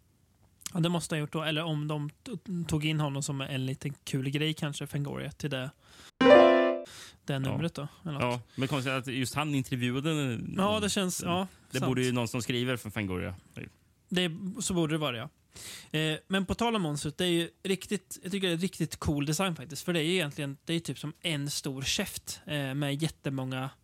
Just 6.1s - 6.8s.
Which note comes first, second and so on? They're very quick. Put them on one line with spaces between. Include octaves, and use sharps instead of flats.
C4 B4 D5 F4 E5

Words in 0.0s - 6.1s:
ja. Det måste ha gjort då. Eller om de tog in honom som en liten kul grej kanske, Fangoria, till det,